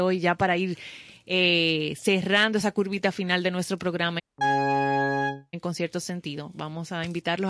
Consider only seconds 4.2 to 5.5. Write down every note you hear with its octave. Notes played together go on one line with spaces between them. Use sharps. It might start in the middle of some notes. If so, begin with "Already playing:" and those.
C#3 G#5